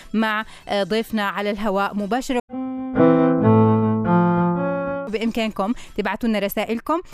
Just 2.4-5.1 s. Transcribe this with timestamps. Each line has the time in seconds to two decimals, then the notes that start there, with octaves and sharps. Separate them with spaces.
2.51 C4
2.95 E3 C4
3.39 A2 A3
4.05 F3
4.56 C#4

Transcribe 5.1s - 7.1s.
بإمكانكم تبعتوا لنا رسائلكم.